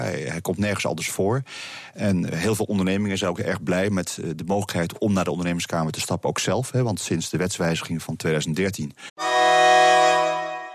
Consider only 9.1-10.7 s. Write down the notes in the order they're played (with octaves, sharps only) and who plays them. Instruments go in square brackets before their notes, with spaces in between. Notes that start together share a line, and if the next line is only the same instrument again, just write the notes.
[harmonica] E3 F#4 D#5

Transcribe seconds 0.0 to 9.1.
Hij, hij komt nergens anders voor. En heel veel ondernemingen zijn ook erg blij met de mogelijkheid om naar de ondernemerskamer te stappen, ook zelf. Hè, want sinds de wetswijziging van 2013